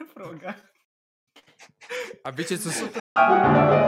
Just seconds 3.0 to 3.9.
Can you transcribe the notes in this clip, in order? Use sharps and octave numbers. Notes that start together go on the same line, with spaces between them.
E5 G5 G#5 C#6 D#6 F6
G3 F#4 F#5
D#2 G#2 D3
D5 E5 E6
G#4 C5 D5 D#5